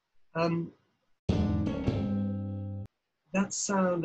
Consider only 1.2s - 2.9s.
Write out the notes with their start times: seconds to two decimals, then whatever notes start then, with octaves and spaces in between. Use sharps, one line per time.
1.29 E2 G#2 D3 D4
1.66 D1 C#4
1.87 G2 C4